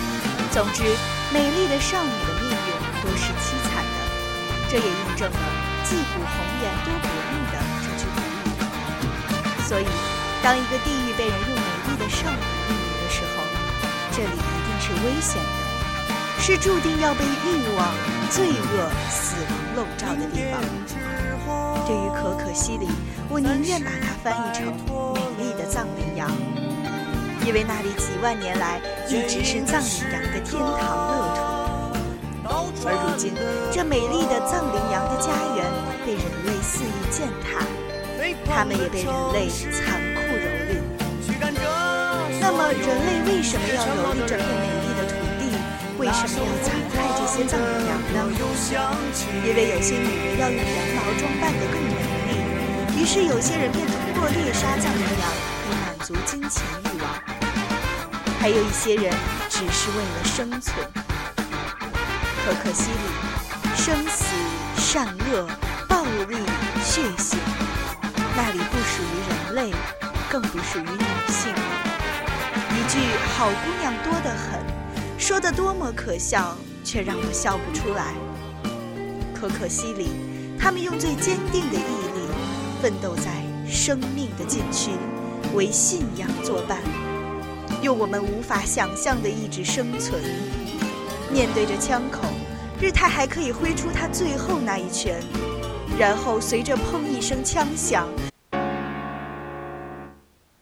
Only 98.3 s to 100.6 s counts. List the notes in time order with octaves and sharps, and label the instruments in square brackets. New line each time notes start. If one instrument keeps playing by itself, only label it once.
[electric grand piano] D2 G#3 C#4 F4 C#5 F#5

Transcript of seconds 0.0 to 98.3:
总之，美丽的少女的命运都是凄惨的，这也印证了“自古红颜多薄命”的这句古语。所以，当一个地狱被人用美丽的少女命名的时候，这里一定是危险的，是注定要被欲望、罪恶、死亡笼罩的地方。对于可可西里，我宁愿把它翻译成“美丽的藏羚羊”，因为那里几万年来一直是藏羚羊的天堂乐土。而如今，这美丽的藏羚羊的家园被人类肆意践踏，它们也被人类残酷蹂躏。那么，人类为什么要蹂躏这片美丽的土地？为什么要残害这些藏羚羊呢？因为有些女人要用羊毛装扮得更美丽，于是有些人便通过猎杀藏羚羊以满足金钱欲，还有一些人只是为了生存。可可西里，生死、善恶、暴力、血腥，那里不属于人类，更不属于女性。一句“好姑娘多得很”，说的多么可笑，却让我笑不出来。可可西里，他们用最坚定的毅力，奋斗在生命的禁区，为信仰作伴，用我们无法想象的意志生存。面对着枪口，日泰还可以挥出他最后那一拳，然后随着砰一声枪响，